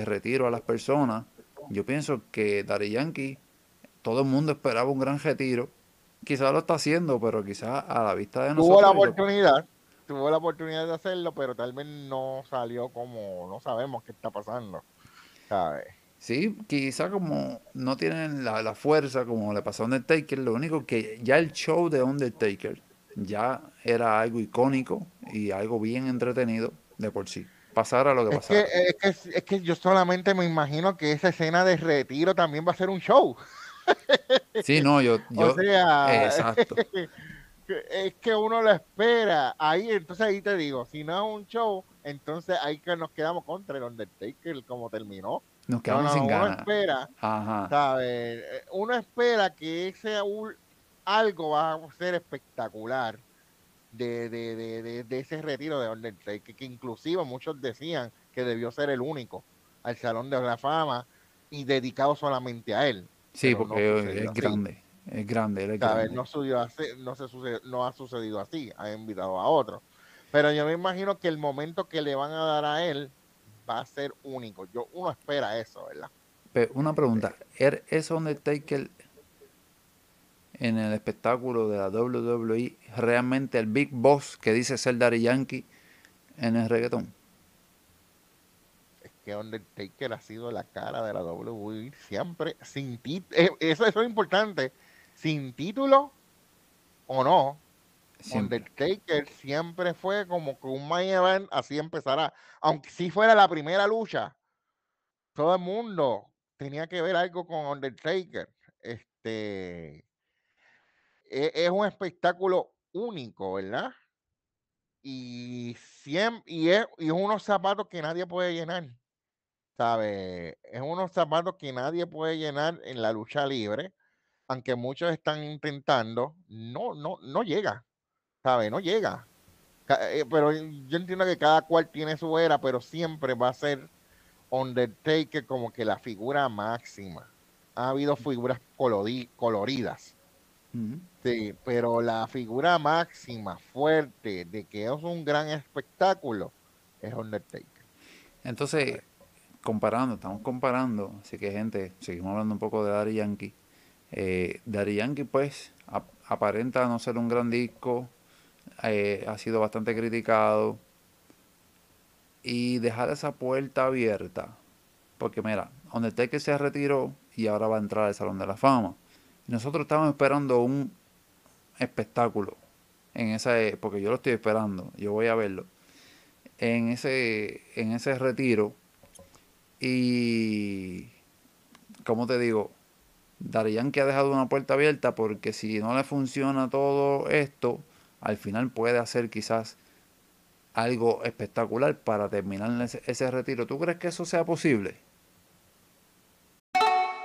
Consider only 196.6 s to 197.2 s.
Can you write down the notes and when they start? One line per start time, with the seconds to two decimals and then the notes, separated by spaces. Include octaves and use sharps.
196.75 F#4
196.81 A4
196.86 F#4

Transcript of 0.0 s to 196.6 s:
retiro a las personas. Yo pienso que Daddy Yankee, todo el mundo esperaba un gran retiro. Quizás lo está haciendo, pero quizás a la vista de nosotros. Tuvo la oportunidad, tuvo la oportunidad de hacerlo, pero tal vez no salió como, no sabemos qué está pasando. ¿sabes? Sí, quizá como no tienen la, la, fuerza como le pasó a Undertaker, lo único que ya el show de Undertaker ya era algo icónico y algo bien entretenido de por sí. Pasara lo que pasara. Es que, es, que, yo solamente me imagino que esa escena de retiro también va a ser un show. Sí, no, yo, yo o sea, exacto. Es que uno lo espera. Ahí, entonces ahí te digo, si no es un show, entonces ahí que nos quedamos contra el Undertaker como terminó. Nos quedamos sin uno espera, ¿sabes? Uno espera que ese algo va a ser espectacular de, de, de, de, ese retiro de Undertaker, que inclusive muchos decían que debió ser el único al Salón de la Fama y dedicado solamente a él. Sí, porque es grande, es grande. No, no, se sucedió, no ha sucedido así, ha invitado a otro. Pero yo me imagino que el momento que le van a dar a él va a ser único. Yo Uno espera eso, ¿verdad? Pero una pregunta, ¿es Undertaker en el espectáculo de la WWE realmente el Big Boss que dice ser Daddy Yankee en el reggaetón? Es que Undertaker ha sido la cara de la WWE siempre, sin título. Eh, eso, eso es importante. Sin título o no, Undertaker siempre fue como que un main event, así empezará. Aunque si fuera la primera lucha, todo el mundo tenía que ver algo con Undertaker. Este e, es, un espectáculo único, ¿verdad? Y, siempre, y, es, y es unos zapatos que nadie puede llenar. ¿Sabe? Es unos zapatos que nadie puede llenar en la lucha libre, aunque muchos están intentando, no, no, no llega, ¿sabe? No llega. Eh, pero yo entiendo que cada cual tiene su era, pero siempre va a ser Undertaker como que la figura máxima. Ha habido figuras coloridas, Sí, pero la figura máxima, fuerte, de que es un gran espectáculo, es Undertaker. Entonces, comparando, estamos comparando, así que gente, seguimos hablando un poco de Daddy Yankee. Eh, Daddy Yankee, pues, aparenta no ser un gran disco, eh, ha sido bastante criticado. Y dejar esa puerta abierta, porque mira, Undertaker se retiró y ahora va a entrar al Salón de la Fama nosotros estamos esperando un espectáculo en esa porque yo lo estoy esperando, yo voy a verlo. En ese en ese retiro y como te digo, Darían que ha dejado una puerta abierta porque si no le funciona todo esto, al final puede hacer quizás algo espectacular para terminar ese, retiro. ¿Tú crees que eso sea posible?